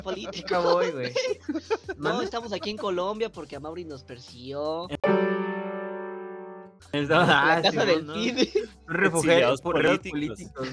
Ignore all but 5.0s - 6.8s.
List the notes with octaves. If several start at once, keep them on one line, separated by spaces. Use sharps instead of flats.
F#3 G3 A4 D5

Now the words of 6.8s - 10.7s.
Estamos- En ah, la casa sí, del ¿no? Fide. Refugiados políticos. políticos.